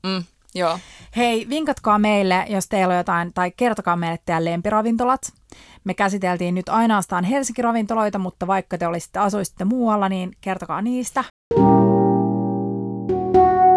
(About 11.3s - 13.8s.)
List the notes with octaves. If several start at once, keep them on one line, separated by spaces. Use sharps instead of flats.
A#4
A#2 G3 C#4 E4 G4
F#4
F#4